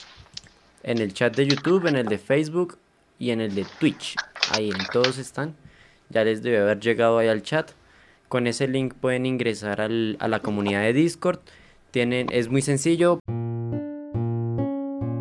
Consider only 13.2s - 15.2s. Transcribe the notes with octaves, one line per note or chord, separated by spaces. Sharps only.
A#2
D4
A#2
C#4
A#2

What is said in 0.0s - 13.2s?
En el chat de YouTube, en el de Facebook y en el de Twitch. Ahí en todos están. Ya les debe haber llegado ahí al chat. Con ese link pueden ingresar al, a la comunidad de Discord. Tienen, es muy sencillo.